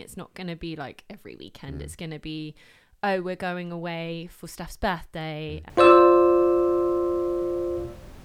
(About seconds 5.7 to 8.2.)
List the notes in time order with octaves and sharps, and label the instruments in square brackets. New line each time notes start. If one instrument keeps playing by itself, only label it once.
[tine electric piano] F4 C5 D5 E6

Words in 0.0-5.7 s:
It's not going to be like every weekend. Mm. It's going to be, oh, we're going away for Steph's birthday Mm.